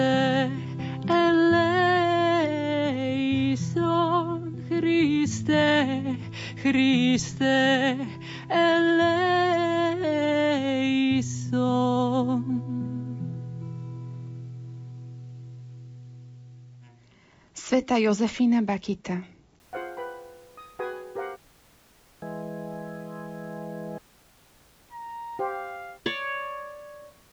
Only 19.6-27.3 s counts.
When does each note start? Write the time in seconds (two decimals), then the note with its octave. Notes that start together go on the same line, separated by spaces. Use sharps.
19.73 F4 G#4 C5 F5 F#5
19.97 B4 G5 B5
20.57 D#6
20.79 F#4 G#4 B4 G5 G#5 D#6
21.15 G4 A#4 C5 F5 F#5
22.22 E3 G#3
24.92 A#5
25.39 G4 C5 F5
26.06 C#5 D5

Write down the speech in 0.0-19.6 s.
eleison. Christe Christe eleison. Sveta Jozefína Bakita